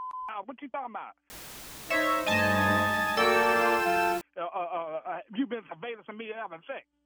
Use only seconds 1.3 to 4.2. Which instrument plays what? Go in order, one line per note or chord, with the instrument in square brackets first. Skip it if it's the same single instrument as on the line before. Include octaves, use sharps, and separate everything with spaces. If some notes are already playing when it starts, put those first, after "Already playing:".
[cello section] D#4 [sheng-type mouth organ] C5 [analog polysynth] C#5 E5
[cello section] G2 A3 D#4 [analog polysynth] D#5 G#5 A5
[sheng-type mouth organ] A#3 D5 [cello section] F#4 [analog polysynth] A4 G5 E6
[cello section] F4
[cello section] F#3 [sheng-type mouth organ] F4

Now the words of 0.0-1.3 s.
house. What you talking about?